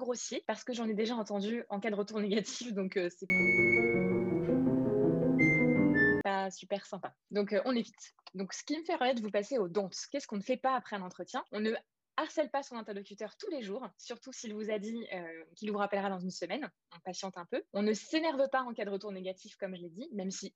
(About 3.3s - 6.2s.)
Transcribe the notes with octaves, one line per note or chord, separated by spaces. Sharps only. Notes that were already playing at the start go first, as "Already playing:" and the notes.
Already playing: F#3 C#7
A#2
A#2
A#3
F#3
A#2
E3
C4
C3
G#3
E3
C4
D#3 C7
B3
G2
G#3 A6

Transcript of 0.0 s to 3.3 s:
grossiers parce que j'en ai déjà entendu en cas de retour négatif, donc euh, c'est